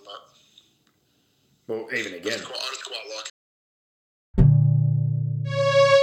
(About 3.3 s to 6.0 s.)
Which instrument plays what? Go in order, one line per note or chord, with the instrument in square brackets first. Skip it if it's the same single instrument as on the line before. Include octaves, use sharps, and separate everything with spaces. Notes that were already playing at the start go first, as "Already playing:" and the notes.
[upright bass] A#2 D3
[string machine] C#5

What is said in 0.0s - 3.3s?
But well, even I again, just, quite, I just quite like